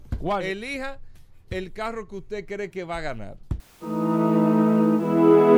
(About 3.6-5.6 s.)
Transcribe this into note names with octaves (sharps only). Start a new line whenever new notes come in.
E3 A3 D#4
E3 G#3 B3 E4 G#4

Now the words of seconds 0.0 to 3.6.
¿Cuál? Elija el carro que usted cree que va a ganar.